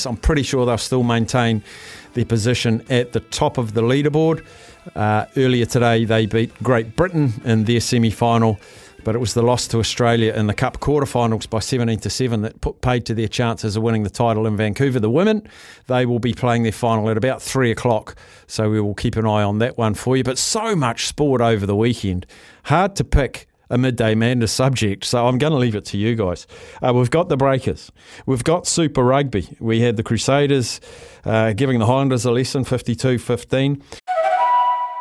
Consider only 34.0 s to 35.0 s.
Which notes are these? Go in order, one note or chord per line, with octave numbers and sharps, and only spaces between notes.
F#5
E5
G5
F#5
B5